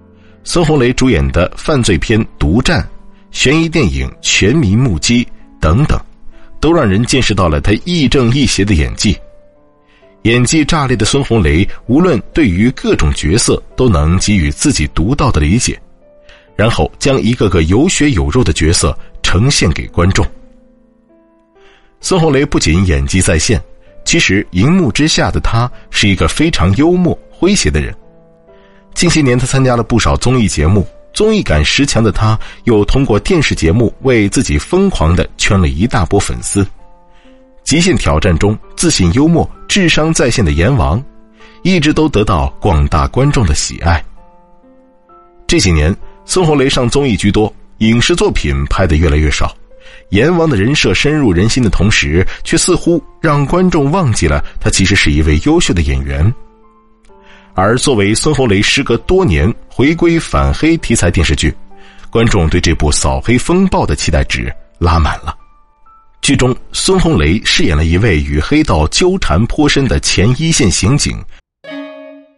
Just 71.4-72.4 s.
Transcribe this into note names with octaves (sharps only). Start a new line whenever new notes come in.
C#4 C#5 D#5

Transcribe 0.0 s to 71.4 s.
孙红雷主演的犯罪片《独占》、悬疑电影《全民目击》等等，都让人见识到了他亦正亦邪的演技。演技炸裂的孙红雷，无论对于各种角色都能给予自己独到的理解，然后将一个个有血有肉的角色呈现给观众。孙红雷不仅演技在线，其实荧幕之下的他是一个非常幽默诙谐的人。近些年，他参加了不少综艺节目，综艺感十强的他，又通过电视节目为自己疯狂的圈了一大波粉丝。极限挑战中自信幽默、智商在线的阎王，一直都得到广大观众的喜爱。这几年，孙红雷上综艺居多，影视作品拍的越来越少。阎王的人设深入人心的同时，却似乎让观众忘记了他其实是一位优秀的演员。而作为孙红雷时隔多年回归反黑题材电视剧，观众对这部《扫黑风暴》的期待值拉满了。剧中，孙红雷饰演了一位与黑道纠缠颇深的前一线刑警